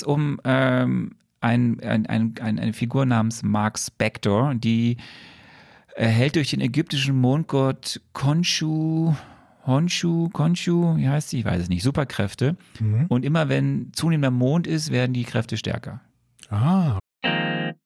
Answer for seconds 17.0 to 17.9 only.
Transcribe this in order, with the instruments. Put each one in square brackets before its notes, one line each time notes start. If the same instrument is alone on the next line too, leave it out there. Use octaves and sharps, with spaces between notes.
[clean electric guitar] D#3 F3 G#3 A#3 C4